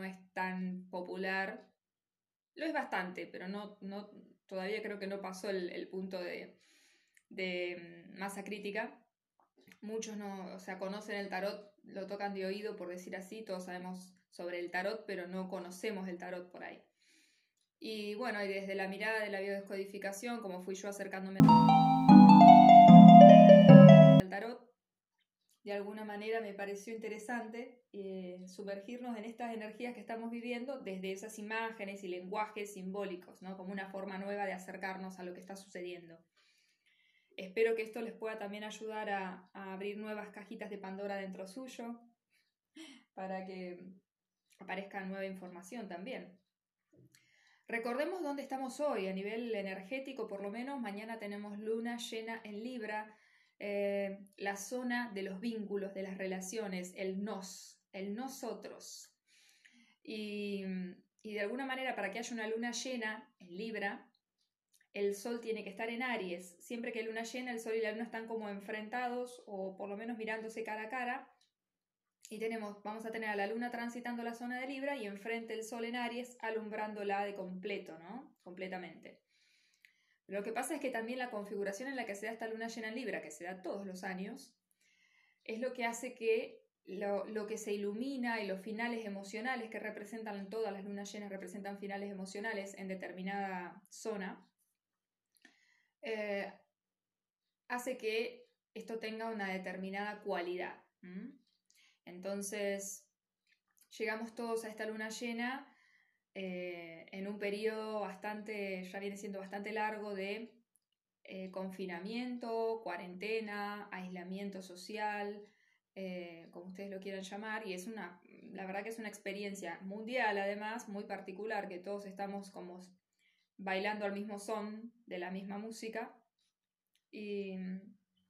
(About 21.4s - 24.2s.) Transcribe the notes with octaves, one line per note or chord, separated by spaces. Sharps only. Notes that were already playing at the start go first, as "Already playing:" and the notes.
Already playing: E3 A3 C4
A#5
G5
E3 G3 B3 D4 G#5
A5
F5
F#5
F5
F3 G#3 B3 F5
F5
D5
D#5
D5
D#3 G3 C4 C#5
E5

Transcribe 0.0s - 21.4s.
es tan popular, lo es bastante, pero no, no, todavía creo que no pasó el, punto de, de, mm, masa crítica. Muchos no, o sea, conocen el tarot, lo tocan de oído, por decir así, todos sabemos sobre el tarot, pero no conocemos el tarot por ahí. Y bueno, y desde la mirada de la biodescodificación, como fui yo acercándome